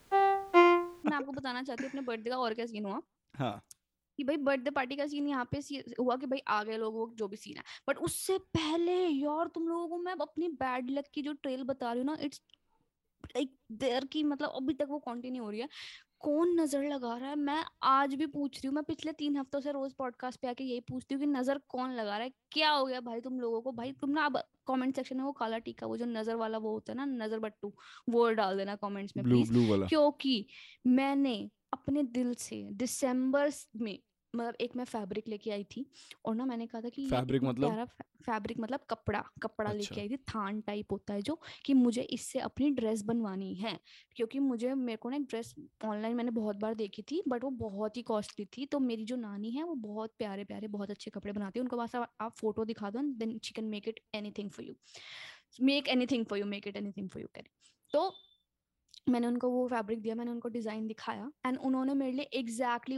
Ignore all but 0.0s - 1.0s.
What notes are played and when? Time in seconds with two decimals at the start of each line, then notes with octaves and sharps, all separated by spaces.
0.12 G4
0.54 F4